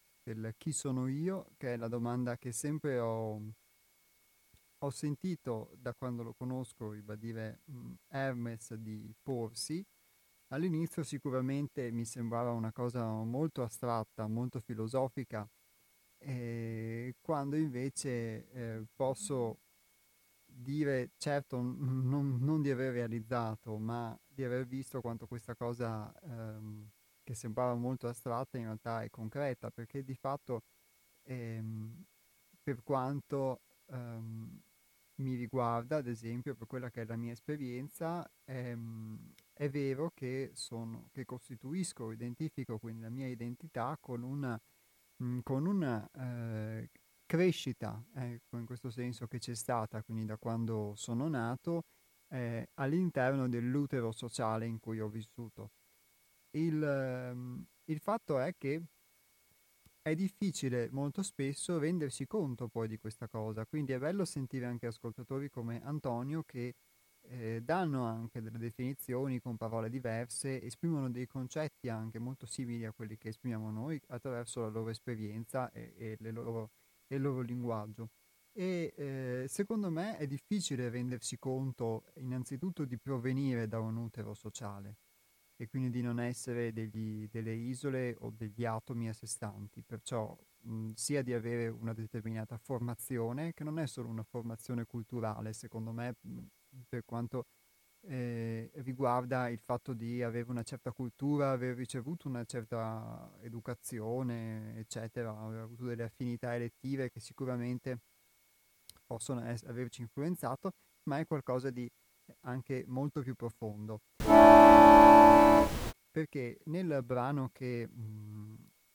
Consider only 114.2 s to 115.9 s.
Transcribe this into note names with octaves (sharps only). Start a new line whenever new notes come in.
A3 C#4 D4 E4 A4